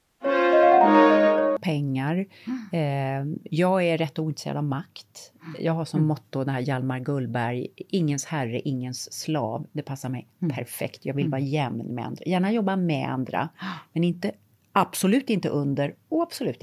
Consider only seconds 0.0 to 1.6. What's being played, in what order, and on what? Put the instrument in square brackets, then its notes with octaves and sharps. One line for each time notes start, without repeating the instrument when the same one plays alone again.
[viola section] C#4 F4 C5 [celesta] C#5
[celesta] D#5
F5
F#5
[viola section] G#3 D#4 A#4 C#5 [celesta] A#5
[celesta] A#5
D#5
C#5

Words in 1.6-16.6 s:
pengar. Eh, jag är rätt ointresserad av makt. Jag har som motto det här Hjalmar Gullberg, ingens herre, ingens slav. Det passar mig perfekt. Jag vill vara jämn med andra, gärna jobba med andra, men inte Absolut inte under och absolut